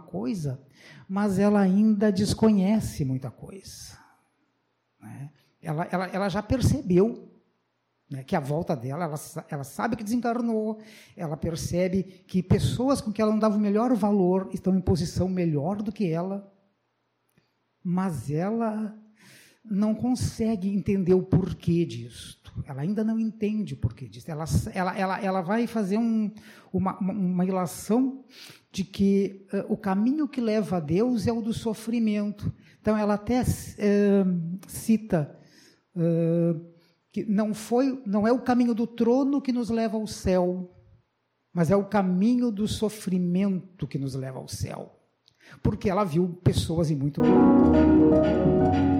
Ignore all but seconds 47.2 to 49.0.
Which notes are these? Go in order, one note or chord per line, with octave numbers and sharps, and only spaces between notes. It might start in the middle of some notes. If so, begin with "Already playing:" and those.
Already playing: D#3 B3
F#3
C#4
F#3
D#2 D#4
D#4
C#3
F#4
D#2 A#4
F#3 D#5
F#3
C#5
G#1
F#2 F#5
C#3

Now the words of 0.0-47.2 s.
coisa, mas ela ainda desconhece muita coisa. Né? Ela, ela, ela já percebeu né, que a volta dela, ela, ela sabe que desencarnou, ela percebe que pessoas com que ela não dava o melhor valor estão em posição melhor do que ela, mas ela não consegue entender o porquê disso. Ela ainda não entende o porquê disso. Ela, ela, ela, ela vai fazer um, uma, uma ilação de que uh, o caminho que leva a Deus é o do sofrimento. Então, ela até uh, cita uh, que não, foi, não é o caminho do trono que nos leva ao céu, mas é o caminho do sofrimento que nos leva ao céu porque ela viu pessoas em muito